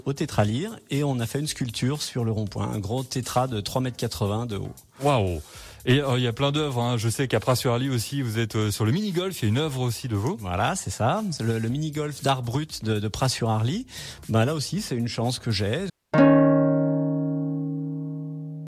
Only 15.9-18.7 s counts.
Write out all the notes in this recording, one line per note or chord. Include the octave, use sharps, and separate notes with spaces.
D#3 C#4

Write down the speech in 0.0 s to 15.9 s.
au tétralyre et on a fait une sculpture sur le rond-point, un gros tétra de 3,80 m de haut. Waouh. Et euh, il y a plein d'œuvres. Hein. Je sais qu'à Pras-sur-Arly aussi, vous êtes euh, sur le mini-golf. Il y a une œuvre aussi de vous. Voilà, c'est ça. Le, le mini-golf d'art brut de, de Pras-sur-Arly. Bah là aussi, c'est une chance que j'ai,